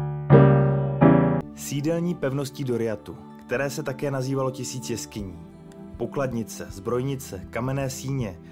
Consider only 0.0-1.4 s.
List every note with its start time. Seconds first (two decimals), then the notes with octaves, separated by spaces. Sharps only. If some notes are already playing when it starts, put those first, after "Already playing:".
Already playing: D2
0.30 C#2 C#3 G3 A#3
1.01 E2 C#3 E3 G3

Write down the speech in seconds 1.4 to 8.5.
sídelní pevností Doriatu, které se také nazývalo tisíc jeskyní. Pokladnice, zbrojnice, kamenné síně